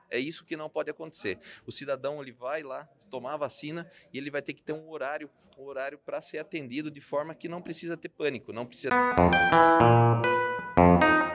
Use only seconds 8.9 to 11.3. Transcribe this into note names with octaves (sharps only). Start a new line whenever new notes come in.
B3
F2
G5
E3
A#2
B4
F2
D#4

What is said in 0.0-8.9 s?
É isso que não pode acontecer. O cidadão ele vai lá tomar a vacina e ele vai ter que ter um horário, um horário para ser atendido de forma que não precisa ter pânico, não precisa